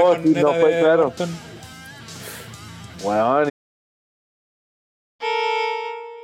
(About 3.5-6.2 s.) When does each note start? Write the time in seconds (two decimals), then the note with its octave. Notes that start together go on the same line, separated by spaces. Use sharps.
5.21 A4 A#4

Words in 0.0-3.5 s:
corneta no fue claro. Orton. Weón,